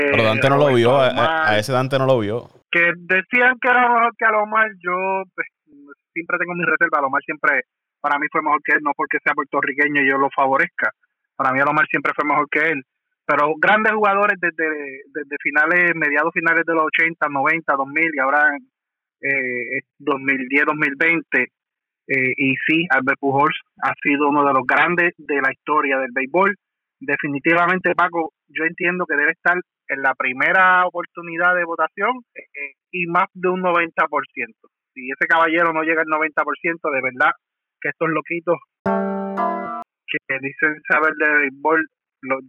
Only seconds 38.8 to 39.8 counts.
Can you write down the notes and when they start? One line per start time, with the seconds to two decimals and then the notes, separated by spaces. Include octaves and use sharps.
38.86 G3 A3 G5
39.37 A#3 E4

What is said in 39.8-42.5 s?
que dicen saber de béisbol, lo,